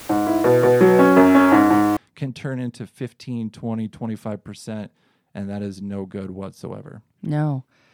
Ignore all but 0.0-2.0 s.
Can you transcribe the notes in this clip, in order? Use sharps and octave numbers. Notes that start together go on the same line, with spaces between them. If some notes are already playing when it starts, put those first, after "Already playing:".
G#2
E4
B2
B2
F#3
C#4
F#2
C#4
G#2
G#2